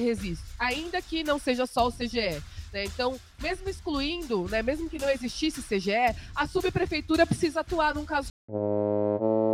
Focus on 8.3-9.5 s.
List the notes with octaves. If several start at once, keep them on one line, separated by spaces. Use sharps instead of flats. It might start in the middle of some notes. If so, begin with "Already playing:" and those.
G#2
A2